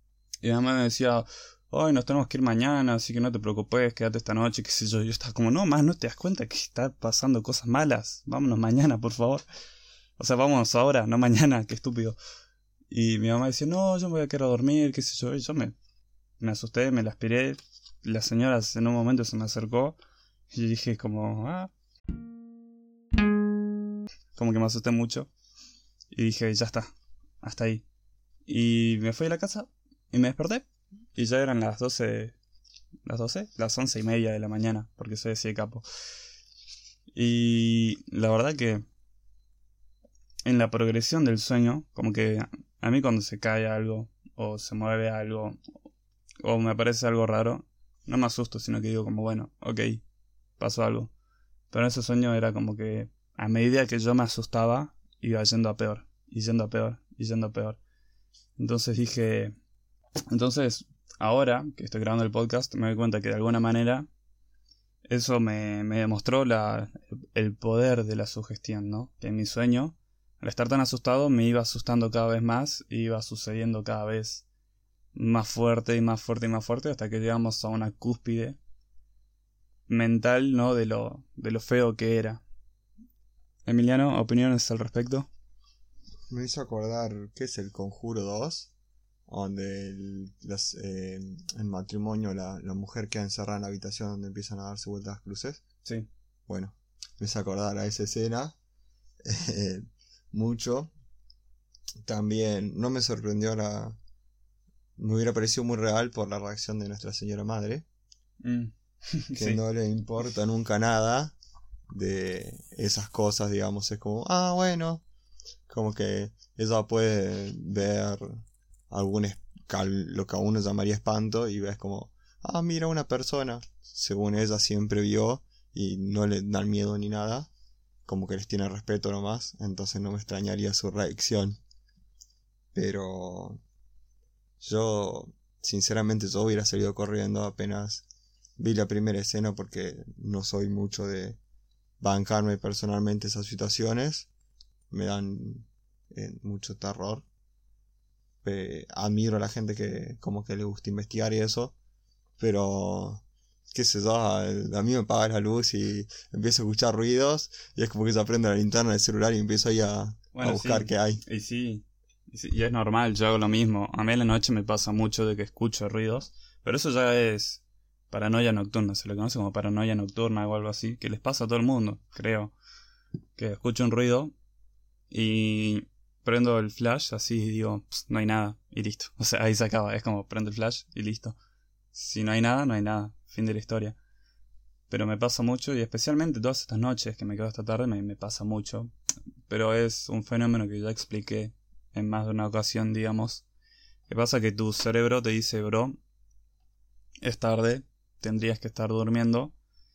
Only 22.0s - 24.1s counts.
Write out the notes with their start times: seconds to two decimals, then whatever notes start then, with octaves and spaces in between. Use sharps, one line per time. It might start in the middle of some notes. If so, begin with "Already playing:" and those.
22.09 A#3
23.13 A#3
23.18 G#3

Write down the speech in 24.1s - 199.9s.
como que me asusté mucho. Y dije, ya está, hasta ahí. Y me fui a la casa y me desperté. Y ya eran las 12, las 12, las once y media de la mañana, porque soy así de capo. Y la verdad que en la progresión del sueño, como que a mí cuando se cae algo, o se mueve algo, o me aparece algo raro, no me asusto, sino que digo como, bueno, ok, pasó algo. Pero en ese sueño era como que a medida que yo me asustaba, iba yendo a peor, y yendo a peor, y yendo a peor. Entonces dije, entonces, ahora que estoy grabando el podcast, me doy cuenta que de alguna manera eso me, demostró la, el poder de la sugestión, ¿no? Que en mi sueño, al estar tan asustado, me iba asustando cada vez más, y iba sucediendo cada vez más fuerte y más fuerte y más fuerte hasta que llegamos a una cúspide mental, ¿no? De lo, de lo feo que era. Emiliano, ¿opiniones al respecto? Me hizo acordar, ¿qué es el Conjuro 2? Donde el, las, eh, el matrimonio, la, la, mujer queda encerrada en la habitación donde empiezan a darse vueltas las cruces. Sí. Bueno, me hizo acordar a esa escena eh, mucho. También no me sorprendió la... Me hubiera parecido muy real por la reacción de nuestra señora madre. Mm. que Sí. no le importa nunca nada de esas cosas, digamos, es como, ah, bueno, como que ella puede ver algún lo que a uno llamaría espanto y ves como, ah, mira una persona, según ella siempre vio y no le dan miedo ni nada, como que les tiene respeto nomás, entonces no me extrañaría su reacción. Pero yo, sinceramente, yo hubiera salido corriendo apenas vi la primera escena porque no soy mucho de bancarme personalmente esas situaciones. Me dan eh, mucho terror. Admiro a la gente que como que le gusta investigar y eso. Pero, qué sé yo, a, mí me apaga la luz y empiezo a escuchar ruidos y es como que se aprende la linterna del celular y empiezo ahí a, Bueno, a buscar sí. qué hay. Y sí, y sí, y es normal, yo hago lo mismo. A mí en la noche me pasa mucho de que escucho ruidos, pero eso ya es paranoia nocturna, se le conoce como paranoia nocturna o algo así, que les pasa a todo el mundo, creo. Que escucho un ruido y prendo el flash así y digo, "Ps, no hay nada, y listo. O sea, ahí se acaba, es como prendo el flash y listo. Si no hay nada, no hay nada, fin de la historia. Pero me pasa mucho y especialmente todas estas noches que me quedo hasta tarde me, me pasa mucho. Pero es un fenómeno que ya expliqué en más de una ocasión, digamos. Que pasa que tu cerebro te dice, bro, es tarde, tendrías que estar durmiendo.